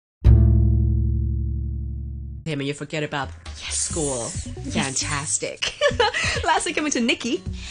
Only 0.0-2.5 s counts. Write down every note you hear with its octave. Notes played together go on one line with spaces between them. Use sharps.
C#2 A2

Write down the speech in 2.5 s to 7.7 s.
him and you forget about school. Fantastic. Lastly, coming to Nikki.